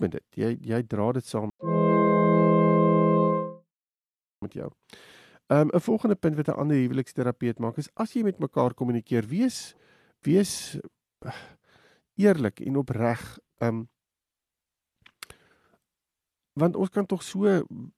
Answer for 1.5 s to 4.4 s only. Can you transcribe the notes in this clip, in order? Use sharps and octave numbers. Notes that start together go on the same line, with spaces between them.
E3 G#3 C5